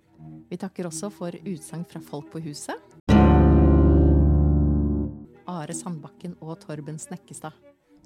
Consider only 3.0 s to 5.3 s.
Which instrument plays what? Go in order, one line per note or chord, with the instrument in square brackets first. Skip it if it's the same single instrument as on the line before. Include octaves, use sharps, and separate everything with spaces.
[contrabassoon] A1 [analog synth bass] D2 [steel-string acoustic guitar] G#2 D3 F3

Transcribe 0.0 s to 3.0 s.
Vi takker også for utsagn fra folk på huset,